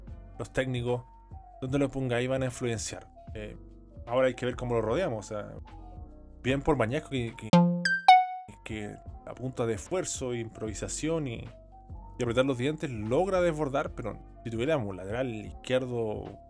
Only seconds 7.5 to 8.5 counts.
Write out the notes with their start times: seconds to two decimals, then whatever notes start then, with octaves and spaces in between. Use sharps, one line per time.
7.53 F3
7.85 G6
8.08 F#5